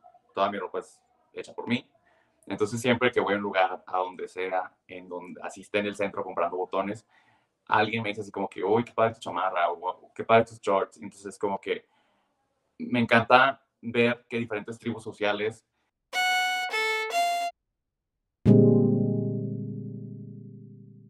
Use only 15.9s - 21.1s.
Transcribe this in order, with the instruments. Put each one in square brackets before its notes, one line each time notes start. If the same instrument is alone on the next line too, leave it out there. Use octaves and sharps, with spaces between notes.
[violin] F#5
A4
F5
[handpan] A#2 D3 G3 G#3 C4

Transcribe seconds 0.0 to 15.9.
toda mi ropa es hecha por mí. Entonces, siempre que voy a un lugar, a donde sea, en donde asiste en el centro comprando botones, alguien me dice así como que, uy, qué padre tu chamarra, o qué padre tus shorts. Entonces, como que me encanta ver que diferentes tribus sociales